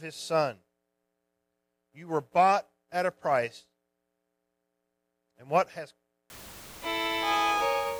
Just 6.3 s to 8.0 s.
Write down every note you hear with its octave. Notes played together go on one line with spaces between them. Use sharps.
E4 A4
G#5 D#6
A#4 C#5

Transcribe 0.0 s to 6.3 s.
his Son. You were bought at a price, and what has